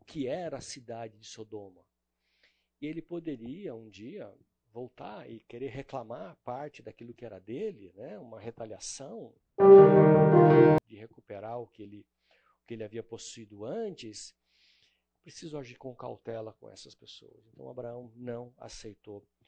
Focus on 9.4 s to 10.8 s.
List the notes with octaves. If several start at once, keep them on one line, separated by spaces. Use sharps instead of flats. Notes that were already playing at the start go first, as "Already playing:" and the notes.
G3 G4
D#3
D#3
D#3
D#3 F4
D#3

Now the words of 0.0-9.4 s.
que era a cidade de Sodoma. E ele poderia um dia voltar e querer reclamar parte daquilo que era dele, né? uma retaliação